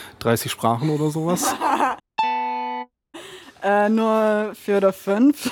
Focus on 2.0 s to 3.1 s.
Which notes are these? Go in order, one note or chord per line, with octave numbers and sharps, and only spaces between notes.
B3 A5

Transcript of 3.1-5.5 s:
Äh, nur vier oder fünf.